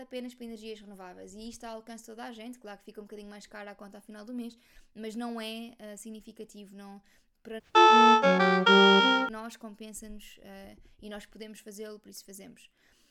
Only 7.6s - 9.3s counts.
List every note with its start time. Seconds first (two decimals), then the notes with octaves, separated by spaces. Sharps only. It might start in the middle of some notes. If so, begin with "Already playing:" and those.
7.75 F4 A4
7.91 A#3
8.23 F#3 C#4
8.39 G4
8.66 G3 A#4
9.02 C4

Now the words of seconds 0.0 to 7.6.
apenas para energias renováveis. E isto de toda a gente, claro que fica um bocadinho mais caro a conta ao final do mês, mas não é uh, significativo, não, para